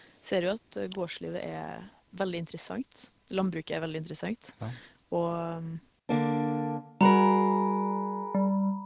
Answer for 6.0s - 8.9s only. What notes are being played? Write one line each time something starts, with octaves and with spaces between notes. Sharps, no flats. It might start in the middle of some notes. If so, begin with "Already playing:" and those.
D3 A#3 D4
G3 F#4 G#4 A#4 A#5 B5
G3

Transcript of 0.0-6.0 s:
ser jo at gårdslivet er veldig interessant. Landbruket er veldig interessant. Ja. Og um,